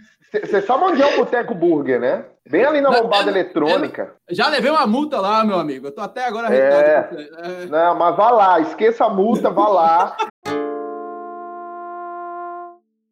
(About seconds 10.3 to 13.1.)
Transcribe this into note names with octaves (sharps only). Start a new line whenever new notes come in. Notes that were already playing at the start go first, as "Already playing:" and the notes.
A3 D4 F4 G#4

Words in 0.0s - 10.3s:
Você sabe onde é o Boteco Burger, né? Bem ali na lombada eletrônica. já levei uma multa lá, meu amigo. Eu tô até agora é... é... Não, mas vá lá, esqueça a multa, vá lá.